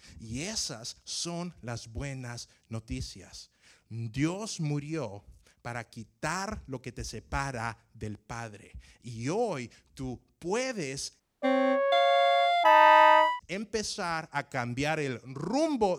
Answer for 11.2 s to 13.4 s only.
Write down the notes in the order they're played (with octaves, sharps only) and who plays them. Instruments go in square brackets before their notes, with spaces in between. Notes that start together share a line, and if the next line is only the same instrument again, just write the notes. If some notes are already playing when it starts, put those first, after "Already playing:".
[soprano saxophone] C4 [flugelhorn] C#5
[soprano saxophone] F5
[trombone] D#4 [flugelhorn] A5 [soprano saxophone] B5